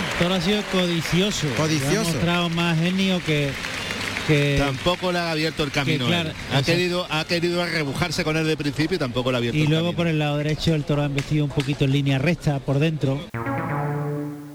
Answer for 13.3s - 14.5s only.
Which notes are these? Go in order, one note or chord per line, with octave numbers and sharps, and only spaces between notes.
A#2
C#4
E3
D3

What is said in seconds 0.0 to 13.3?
El toro ha sido codicioso. Codicioso. Ha mostrado más genio que... que Tampoco le ha abierto el camino. que claro, él. ha querido ha querido rebujarse con él de principio y tampoco le ha abierto y el luego camino. por el lado derecho el toro ha embestido un poquito en línea recta por dentro,